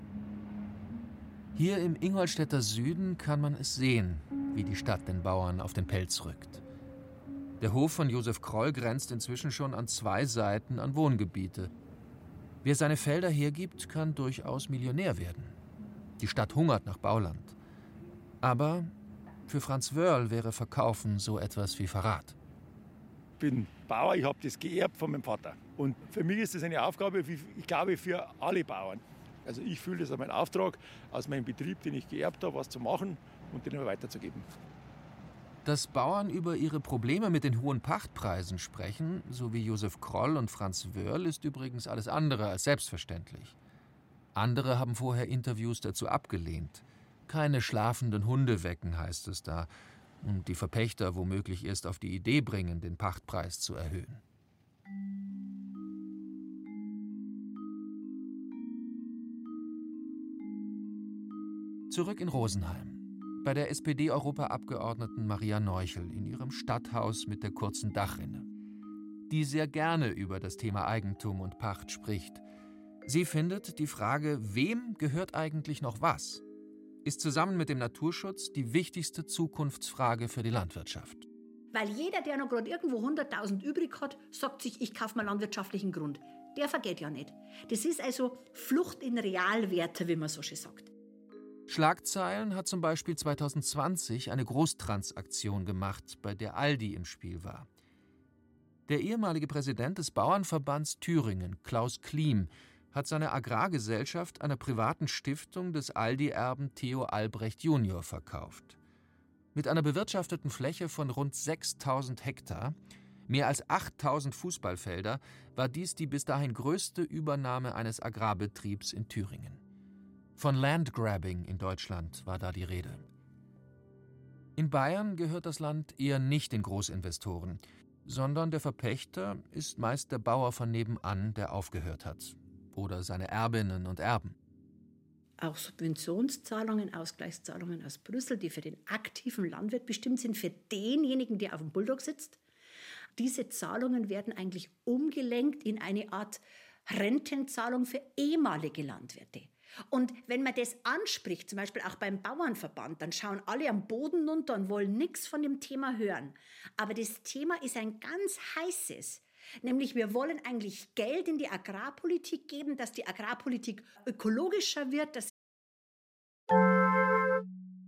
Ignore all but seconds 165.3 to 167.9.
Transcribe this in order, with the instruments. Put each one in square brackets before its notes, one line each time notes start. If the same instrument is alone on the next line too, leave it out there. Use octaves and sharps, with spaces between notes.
[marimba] F#3 A5 [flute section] A4 C5